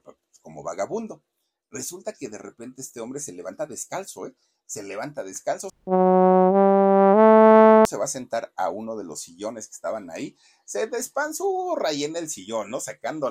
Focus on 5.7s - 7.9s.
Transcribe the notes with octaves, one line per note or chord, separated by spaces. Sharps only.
F#3
G3
A3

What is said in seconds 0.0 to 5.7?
pues, como vagabundo. Resulta que de repente este hombre se levanta descalzo, ¿eh? Se levanta descalzo,